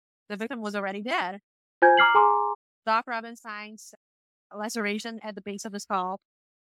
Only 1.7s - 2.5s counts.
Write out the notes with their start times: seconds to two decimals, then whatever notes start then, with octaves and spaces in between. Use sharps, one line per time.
1.82 F4 C5 G#5 G6 G#6
1.97 A#5 D6 F6 C7 F#7
2.15 G#4 G#5 A#5 C6 D6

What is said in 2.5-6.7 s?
Doc Robbins finds a laceration at the base of the skull